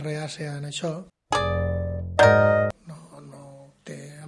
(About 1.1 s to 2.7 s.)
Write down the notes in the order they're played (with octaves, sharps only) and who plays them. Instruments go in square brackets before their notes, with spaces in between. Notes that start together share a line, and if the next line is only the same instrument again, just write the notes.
[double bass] F1 [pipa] G#4 D5
[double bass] G#2 [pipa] F#3 A#4 [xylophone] D5 G6 [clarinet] D#5